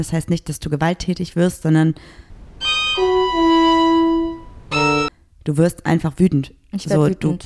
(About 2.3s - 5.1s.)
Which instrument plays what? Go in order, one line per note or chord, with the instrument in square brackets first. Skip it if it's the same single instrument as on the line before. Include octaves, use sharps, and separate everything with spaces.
[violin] D#6 G6
[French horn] F#4 [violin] B5
[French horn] E4
[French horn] D3 [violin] A#4 E6